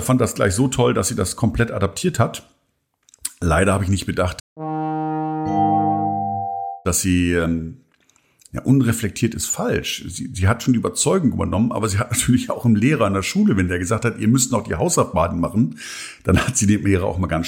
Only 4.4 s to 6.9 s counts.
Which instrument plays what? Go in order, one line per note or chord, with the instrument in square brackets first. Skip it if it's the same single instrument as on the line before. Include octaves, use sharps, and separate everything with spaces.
[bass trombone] D#3
[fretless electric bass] G#2 [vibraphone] B4 F5 G5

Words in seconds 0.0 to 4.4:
fand das gleich so toll, dass sie das komplett adaptiert hat. Leider habe ich nicht bedacht,